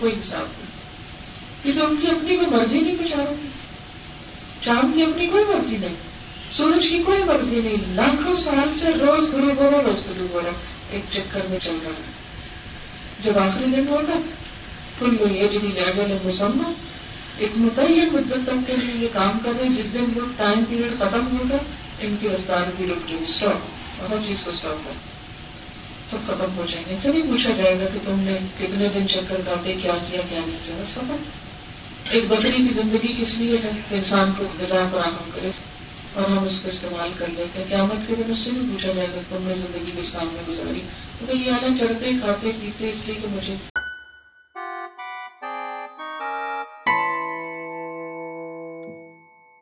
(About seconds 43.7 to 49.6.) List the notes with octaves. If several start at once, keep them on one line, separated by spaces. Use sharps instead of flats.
F#6
F4 G4 F#5
F#5 B5 D6
C4 G#4 D5 G5 A5
D#4 C#6
C#4 A#4 D#5 D6 E6
E3 A5 B5 C6 C#7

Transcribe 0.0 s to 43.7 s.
کوئی حساب نہیں۔ کیونکہ ان کی اپنی کوئی مرضی نہیں کچھ گی۔ چاند کی اپنی کوئی مرضی نہیں۔ سورج کی کوئی مرضی نہیں۔ لاکھوں سال سے روز گرو ہو رہا روز گرو ہو رہا ایک چکر میں چل رہا ہے۔ جب آخری دن ہوگا کل وہ یہ جنی لے مسمہ ایک متعین مدت تک کے لیے یہ کام کر رہے ہیں، جس دن وہ ٹائم پیریڈ ختم ہوگا، ان کی رفتار بھی رک گئی۔ اسٹاپ اور ہر چیز کو اسٹاپ کر سب ختم ہو جائیں گے۔ سے نہیں پوچھا جائے گا کہ تم نے کتنے دن چکر کاٹے، کیا کیا کیا نہیں کیا؟ بس ختم۔ ایک بکری کی زندگی کس لیے ہے؟ کہ انسان کو غذا فراہم کرے اور ہم اس کو استعمال کر لیتے ہیں قیامت کے دن اس سے بھی پوچھا جائے گا تم نے زندگی کس کام میں گزاری؟ تو یہ آنا چڑھتے، کھاتے، پیتے، اس لیے کہ مجھے